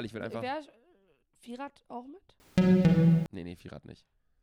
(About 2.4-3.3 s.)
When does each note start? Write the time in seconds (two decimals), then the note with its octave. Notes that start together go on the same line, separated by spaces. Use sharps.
2.58 F#3
2.85 E3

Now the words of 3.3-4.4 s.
Nee, nee, Vierrad nicht.